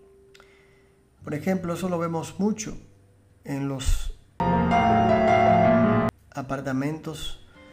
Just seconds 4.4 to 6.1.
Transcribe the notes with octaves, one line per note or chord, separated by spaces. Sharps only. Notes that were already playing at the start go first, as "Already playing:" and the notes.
Already playing: E2 C3 F3 A#5
A#3
A2 F5
F#3
A2 E5
A2 F5
F3 E5
A#2
G#3